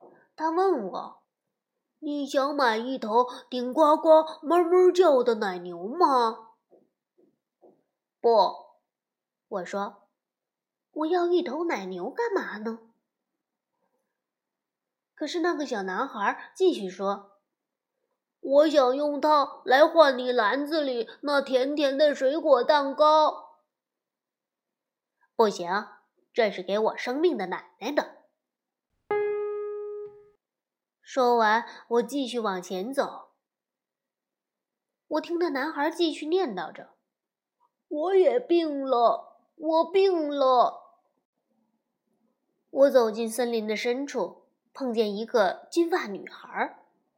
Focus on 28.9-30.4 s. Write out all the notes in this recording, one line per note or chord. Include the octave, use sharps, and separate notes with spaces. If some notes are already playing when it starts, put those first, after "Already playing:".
G#4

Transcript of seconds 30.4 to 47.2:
说完，我继续往前走。我听那男孩继续念叨着：“我也病了，我病了。”我走进森林的深处，碰见一个金发女孩。